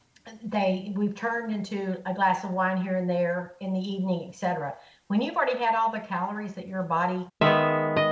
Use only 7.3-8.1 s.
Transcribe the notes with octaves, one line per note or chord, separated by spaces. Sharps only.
D#3 G#3 B3 E5
D#5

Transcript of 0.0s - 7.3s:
they we've turned into a glass of wine here and there in the evening, etc. When you've already had all the calories that your body